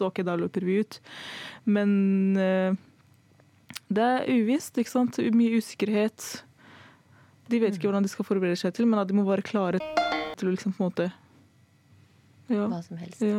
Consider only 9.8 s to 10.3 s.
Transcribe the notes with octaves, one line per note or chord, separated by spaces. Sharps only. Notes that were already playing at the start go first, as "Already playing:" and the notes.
Already playing: D#4
F5
D#3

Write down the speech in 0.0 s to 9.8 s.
så ok, da løper vi ut. Men eh, det er uvisst, ikke sant. Mye usikkerhet. De vet ikke hvordan de skal forberede seg til, men at de må være klare